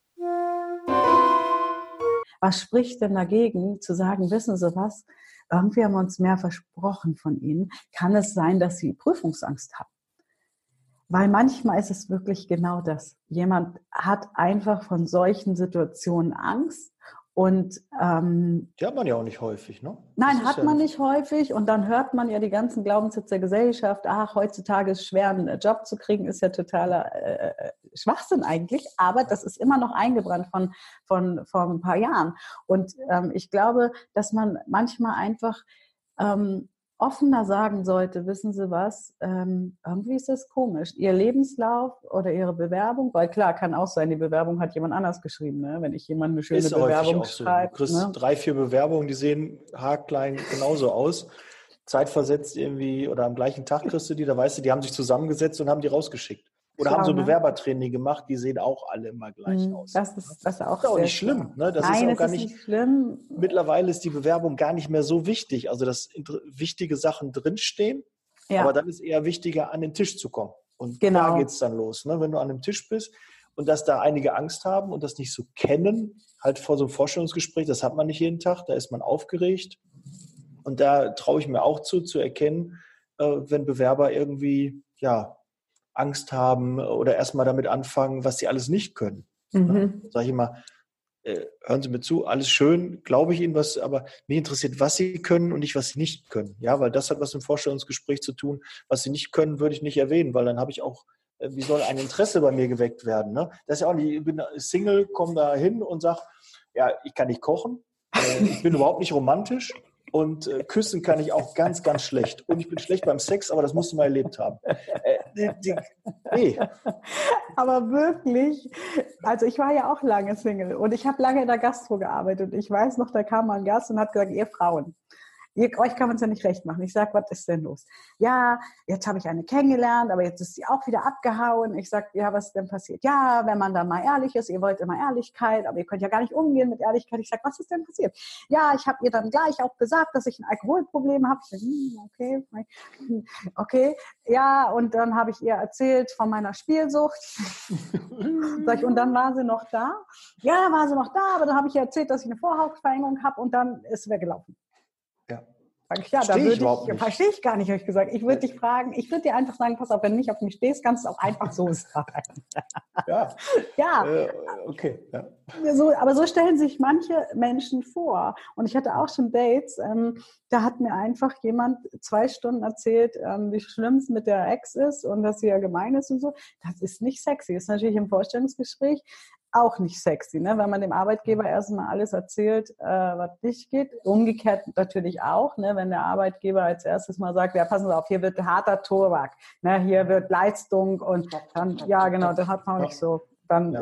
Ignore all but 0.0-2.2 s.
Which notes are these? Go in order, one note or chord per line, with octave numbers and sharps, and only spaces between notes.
F4
C4 D4 F#4 C6
E4 F4 B4
A#4 C#6